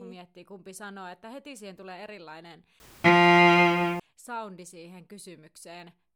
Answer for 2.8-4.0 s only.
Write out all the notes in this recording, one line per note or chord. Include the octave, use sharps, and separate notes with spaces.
F3